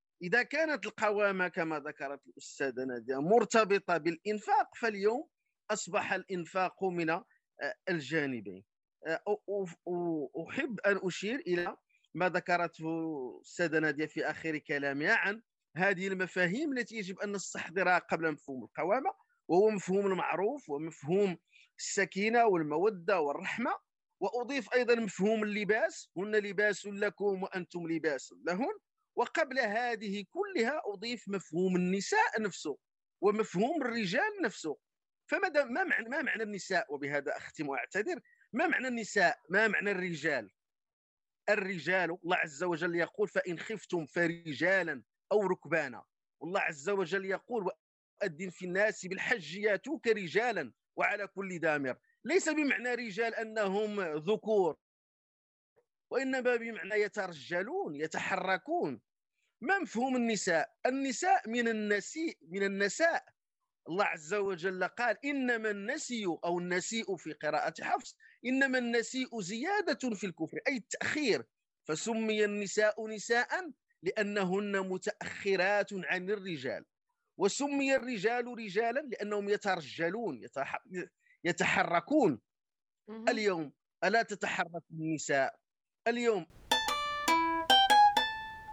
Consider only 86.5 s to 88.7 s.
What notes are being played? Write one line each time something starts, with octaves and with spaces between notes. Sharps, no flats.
A5
D5
E4
G5
G#5
A5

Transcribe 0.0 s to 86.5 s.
إذا كانت القوامة كما ذكرت الأستاذة نادية مرتبطة بالإنفاق فاليوم أصبح الإنفاق من الجانبين. أحب أن أشير إلى ما ذكرته السادة نادية في آخر كلامها عن هذه المفاهيم التي يجب أن نستحضرها قبل مفهوم القوامة وهو مفهوم المعروف ومفهوم السكينة والمودة والرحمة. وأضيف أيضا مفهوم اللباس. هن لباس لكم وأنتم لباس لهن. وقبل هذه كلها أضيف مفهوم النساء نفسه ومفهوم الرجال نفسه. فماذا ما معنى ما معنى النساء؟ وبهذا أختم وأعتذر. ما معنى النساء؟ ما معنى الرجال؟ الرجال الله عز وجل يقول فإن خفتم فرجالا أو ركبانا. والله عز وجل يقول وأذن في الناس بالحج ياتوك رجالا وعلى كل دامر. ليس بمعنى رجال أنهم ذكور وإنما بمعنى يترجلون يتحركون. ما مفهوم النساء؟ النساء من النسيء من النساء الله عز وجل قال إنما النسي أو النسيء في قراءة حفص إنما النسيء زيادة في الكفر أي التأخير. فسمي النساء نساء لأنهن متأخرات عن الرجال. وسمي الرجال رجالا لأنهم يترجلون يتحركون. اليوم ألا تتحرك النساء؟ اليوم